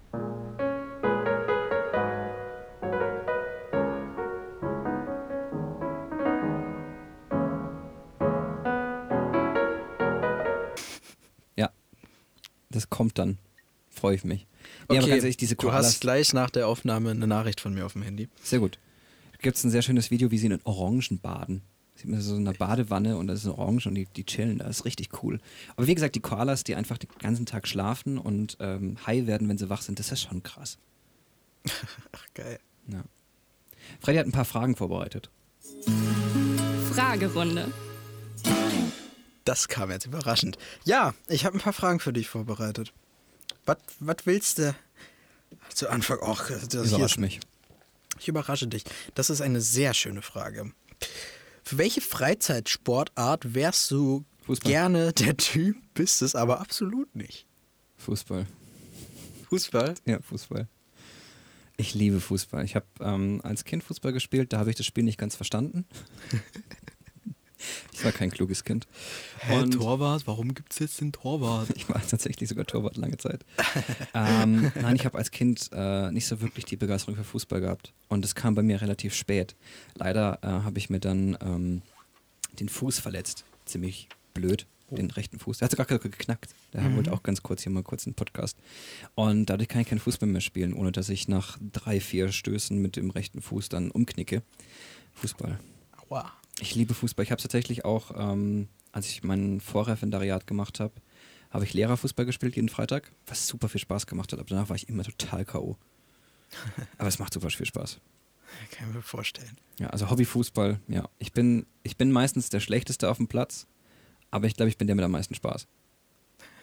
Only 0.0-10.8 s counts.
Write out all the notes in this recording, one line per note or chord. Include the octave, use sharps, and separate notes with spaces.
A#2
G#3
C#4
A#2 G#3 G#4 B4
A#4 C#5
G#4 B4
A#4 C#5
G#2 F#3 B4 D#5
G#2 F#3 C#5
B4
A#4 C#5
B4 D#5
C#2 C#3 G#3 A#4 C#5
F#4 A#4
C#2 C#3 G#3 C#4 E4
B3 D#4
C#4
C#4
E2 D#3 G#3
C#4 E4
D#4
C#4
B3 D#4
E2 D#3 G#3
D#2 C#3 E3 G#3 C#4
D#2 C#3 E3 G#3 C#4
B3
E2 B2 G#3 C#4
C#4 E4
A#4 C#5
E2 B2 G#3 A#4 C#5
B4 D#5
D#5
A#4 C#5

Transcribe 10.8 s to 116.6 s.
Ja. Das kommt dann. Freue ich mich. Nee, aber ganz ehrlich, diese du hast gleich nach der Aufnahme eine Nachricht von mir auf dem Handy. sehr gut. Da gibt es ein sehr schönes Video, wie sie in Orangen baden. Sieht man so in einer Badewanne und da ist eine Orange und die, die chillen, das ist richtig cool. Aber wie gesagt, die Koalas, die einfach den ganzen Tag schlafen und ähm, high werden, wenn sie wach sind, das ist schon krass. Ach, geil. Ja. Freddy hat ein paar Fragen vorbereitet. Fragerunde. Das kam jetzt überraschend. Ja, ich habe ein paar Fragen für dich vorbereitet. Was willst du zu Anfang? Och, das hier Überrasch mich. Ich überrasche dich. Das ist eine sehr schöne Frage. Für welche Freizeitsportart wärst du Fußball. gerne der Typ, bist es aber absolut nicht? Fußball. Fußball? Ja, Fußball. Ich liebe Fußball. Ich habe ähm, als Kind Fußball gespielt, da habe ich das Spiel nicht ganz verstanden. ich war kein kluges Kind. Und Torwart? Warum gibt es jetzt den Torwart? ich war tatsächlich sogar Torwart lange Zeit. ähm, nein, ich habe als Kind äh, nicht so wirklich die Begeisterung für Fußball gehabt. Und das kam bei mir relativ spät. Leider äh, habe ich mir dann ähm, den Fuß verletzt. Ziemlich blöd. Den rechten Fuß. Der hat sogar geknackt. Der wollte auch ganz kurz hier mal kurz einen Podcast. Und dadurch kann ich keinen Fußball mehr spielen, ohne dass ich nach drei, vier Stößen mit dem rechten Fuß dann umknicke. Fußball. Aua. Ich liebe Fußball. Ich habe tatsächlich auch, ähm, als ich mein Vorreferendariat gemacht habe, habe ich Lehrerfußball gespielt jeden Freitag, was super viel Spaß gemacht hat. Aber danach war ich immer total K.O. Aber es macht super viel Spaß. Kann ich mir vorstellen. Ja, also Hobbyfußball, ja. Ich bin, ich bin meistens der Schlechteste auf dem Platz, aber ich glaube, ich bin der mit am meisten Spaß.